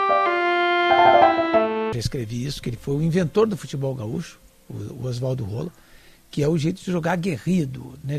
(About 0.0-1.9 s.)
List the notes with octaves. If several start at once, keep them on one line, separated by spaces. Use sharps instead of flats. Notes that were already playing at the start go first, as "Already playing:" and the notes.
Already playing: G4
D5 F5
F4
E5 G5
F5 A5
E5 G5
D5 F5
E4 E5 G5
E5
A3 E5